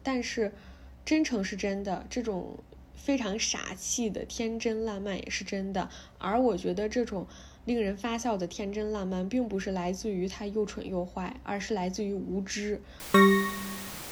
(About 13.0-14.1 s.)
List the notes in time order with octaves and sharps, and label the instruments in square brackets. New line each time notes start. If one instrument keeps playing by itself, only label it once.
[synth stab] G3 C#6 A#6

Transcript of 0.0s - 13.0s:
但是，真诚是真的，这种非常傻气的天真烂漫也是真的。而我觉得这种令人发笑的天真烂漫，并不是来自于他又蠢又坏，而是来自于无知。